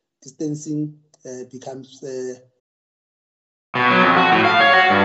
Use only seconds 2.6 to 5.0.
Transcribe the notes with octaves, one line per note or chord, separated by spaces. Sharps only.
B2
F#3
F2
F#4
A2
F5
C#5
F#4
G2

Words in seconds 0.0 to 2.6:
distancing becomes